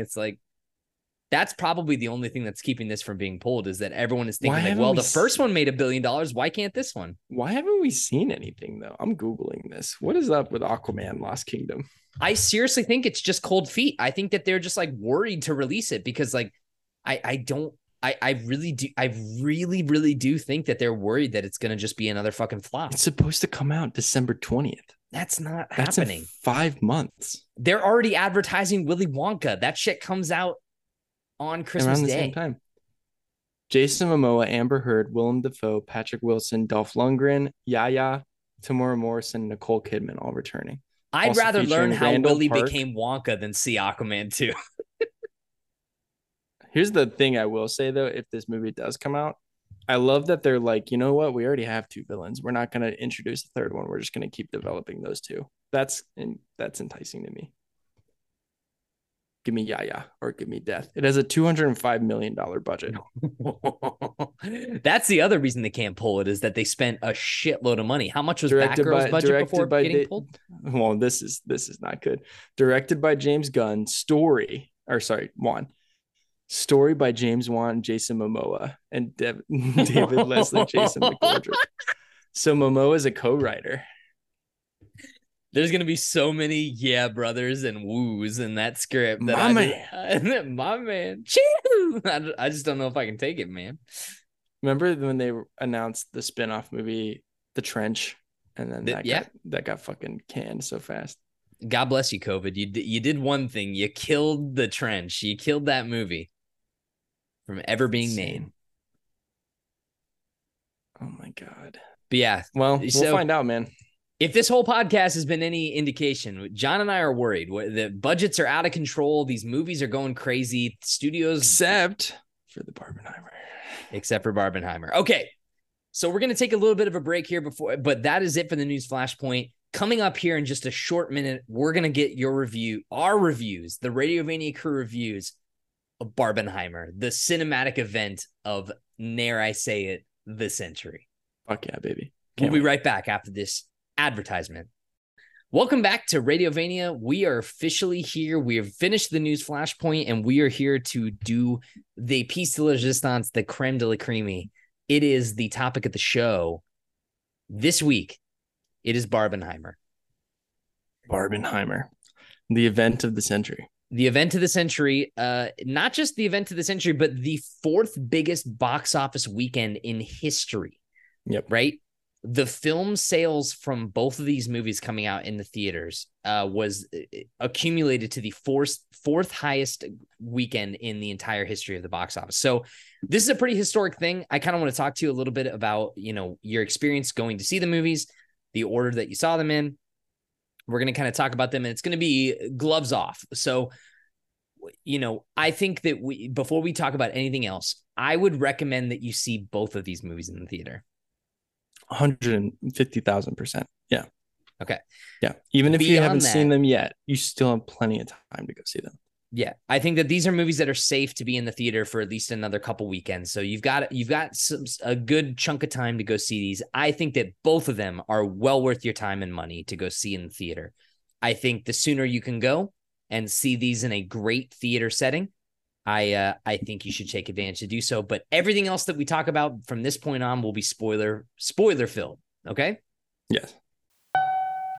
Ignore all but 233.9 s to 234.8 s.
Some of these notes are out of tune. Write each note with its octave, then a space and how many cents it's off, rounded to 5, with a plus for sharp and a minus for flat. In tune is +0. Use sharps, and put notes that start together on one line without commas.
F#5 +40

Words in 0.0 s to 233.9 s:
It's like that's probably the only thing that's keeping this from being pulled is that everyone is Why thinking like, well, we the first one made a billion dollars. Why can't this one? Why haven't we seen anything though? I'm googling this. What is up with Aquaman Lost Kingdom? I seriously think it's just cold feet. I think that they're just like worried to release it because like I I don't I I really do I really really do think that they're worried that it's gonna just be another fucking flop. It's supposed to come out December 20th. That's not That's happening. in five months. they're already advertising Willy Wonka. That shit comes out on Christmas around the Day. same time. Jason Momoa, Amber Heard, Willem Dafoe, Patrick Wilson, Dolph Lundgren, Yahya, Temuera Morrison, Nicole Kidman all returning. I'd Also rather learn how Randall Willie Park. became Wonka than see Aquaman 2. Here's the thing I will say though, if this movie does come out, I love that they're like, you know what? We already have two villains. We're not going to introduce a third one. We're just going to keep developing those two. That's and that's enticing to me. Give me Yahya or give me Death. It has a 205 million dollar budget. That's the other reason they can't pull it is that they spent a shitload of money. How much was Directed Batgirl's by- budget directed before by getting pulled? Well, this is this is not good. Directed by James Gunn, story or sorry, Wan. Story by James Wan, Jason Momoa, and Dev- David Leslie, Johnson-McGoldrick. So Momoa is a co-writer. There's gonna be so many yeah brothers and woos in that script. That My I just- my man, I, I just don't know if I can take it, man. Remember when they announced the spin-off movie, The Trench, and then The- that yeah. got, that got fucking canned so fast. God bless you, COVID. You you did one thing. You killed the trench. You killed that movie from ever being made. Oh my god. But yeah, Well, we'll So- find out, man. if this whole podcast has been any indication, John and I are worried. The budgets are out of control. These movies are going crazy. Studios, Except for the Barbenheimer. except for Barbenheimer. Okay, so we're gonna take a little bit of a break here before, but that is it for the news flashpoint. Coming up here in just a short minute, we're gonna get your review, our reviews, the Radiovania crew reviews Barbenheimer, the cinematic event of, ne'er I say it, the century. Fuck yeah, baby. We'll be wait. right back after this advertisement. Welcome back to Radiovania. We are officially here. We have finished the news flashpoint and we are here to do the piece de resistance, the creme de la creme. It is the topic of the show this week. It is Barbenheimer. Barbenheimer, the event of the century. The event of the century, uh, not just the event of the century, but the fourth biggest box office weekend in history. Yep. Right the film sales from both of these movies coming out in the theaters uh, was uh, accumulated to the fourth fourth highest weekend in the entire history of the box office. So this is a pretty historic thing. I kind of want to talk to you a little bit about you know your experience going to see the movies, the order that you saw them in. We're going to kind of talk about them, and it's going to be gloves off. So you know, I think that we before we talk about anything else, I would recommend that you see both of these movies in the theater. 150,000%. Yeah. Okay. Yeah. Even if Beyond you haven't that- seen them yet, you still have plenty of time to go see them. Yeah, I think that these are movies that are safe to be in the theater for at least another couple weekends. So you've got you've got some, a good chunk of time to go see these. I think that both of them are well worth your time and money to go see in the theater. I think the sooner you can go and see these in a great theater setting, I uh, I think you should take advantage to do so. But everything else that we talk about from this point on will be spoiler spoiler filled. Okay, Yes.